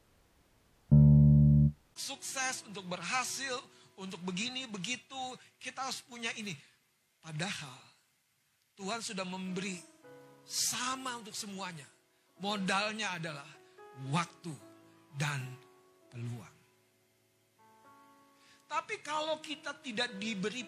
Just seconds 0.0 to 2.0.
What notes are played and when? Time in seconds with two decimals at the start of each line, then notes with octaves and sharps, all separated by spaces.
0.92 D2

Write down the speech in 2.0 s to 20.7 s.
sukses, untuk berhasil, untuk begini, begitu. Kita harus punya ini. Padahal Tuhan sudah memberi sama untuk semuanya. Modalnya adalah waktu dan peluang. Tapi kalau kita tidak diberi